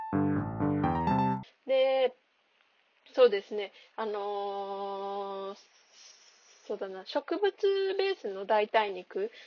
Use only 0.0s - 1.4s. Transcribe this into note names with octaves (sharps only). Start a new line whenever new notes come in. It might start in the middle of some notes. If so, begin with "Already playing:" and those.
Already playing: A5
G2 D3
A1
G2 D3
E2 G5
A#5
C3 G3 A5
A5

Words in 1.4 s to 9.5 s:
す。で、そうですね、あのーそうだな、植物ベースの代替肉っ